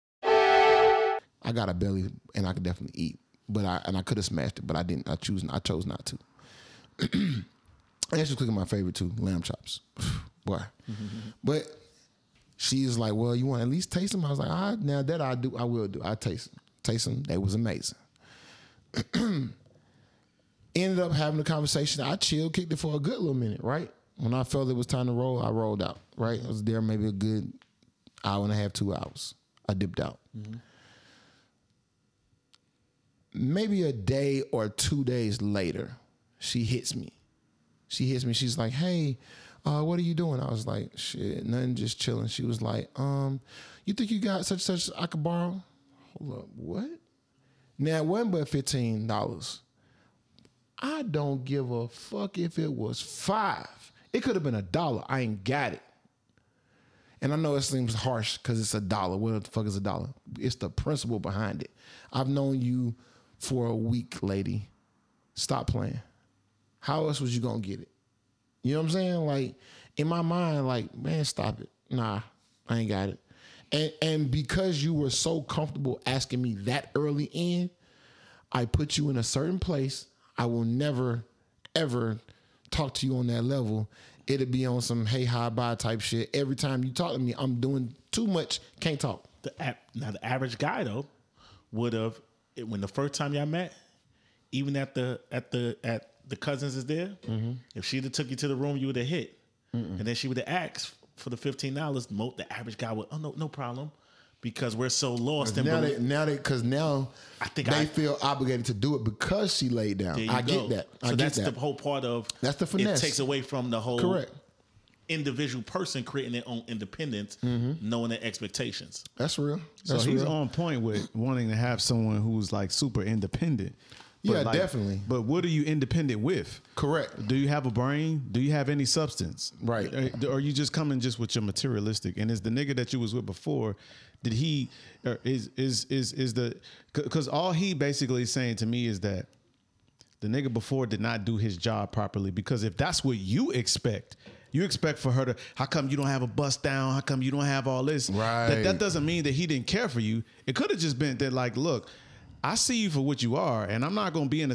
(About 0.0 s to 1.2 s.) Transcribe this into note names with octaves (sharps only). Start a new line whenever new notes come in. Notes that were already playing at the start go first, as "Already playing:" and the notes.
G4 A4 E5 F#5 G#5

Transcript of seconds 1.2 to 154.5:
I got a belly and I could definitely eat, but I and I could have smashed it, but I didn't. I choose. I chose not to. and she's cooking my favorite too, lamb chops. Boy, but she's like, "Well, you want to at least taste them?" I was like, "Ah, now that I do, I will do. I taste them. Taste them. They was amazing." Ended up having a conversation. I chilled, kicked it for a good little minute, right? When I felt it was time to roll, I rolled out, right? I was there maybe a good hour and a half, two hours. I dipped out. Maybe a day or two days later, she hits me. She hits me. She's like, "Hey, uh, what are you doing?" I was like, "Shit, nothing, just chilling." She was like, "Um, you think you got such such I could borrow?" Hold up, what? Now it wasn't but fifteen dollars. I don't give a fuck if it was five. It could have been a dollar. I ain't got it. And I know it seems harsh because it's a dollar. What the fuck is a dollar? It's the principle behind it. I've known you for a week, lady. Stop playing. How else was you gonna get it? You know what I'm saying? Like in my mind, like man, stop it. Nah, I ain't got it. And and because you were so comfortable asking me that early in, I put you in a certain place. I will never, ever talk to you on that level. It'll be on some hey hi bye type shit. Every time you talk to me, I'm doing too much. Can't talk. The app, now the average guy though would have when the first time y'all met, even at the at the at the cousins is there. Mm-hmm. If she'd have took you to the room, you would have hit, and then she would have asked for the fifteen dollars. The average guy would, oh no, no problem, because we're so lost And Now belief. they now they because now I think they I- feel obligated to do it because she laid down. I go. get that. I so get that's that. the whole part of That's the finesse. It takes away from the whole Correct. individual person creating their own independence, mm-hmm. knowing their expectations. That's real. So That's he's real. on point with wanting to have someone who's like super independent. But Yeah, like- definitely. But what are you independent with? Correct. Do you have a brain? Do you have any substance? Right. Or, or are you just coming just with your materialistic? And is the nigga that you was with before, did he or is is is is the because all he basically is saying to me is that the nigga before did not do his job properly because if that's what you expect you expect for her to how come you don't have a bust down? How come you don't have all this? Right. that, that doesn't mean that he didn't care for you. It could have just been that like look I see you for what you are, and I'm not going to be in a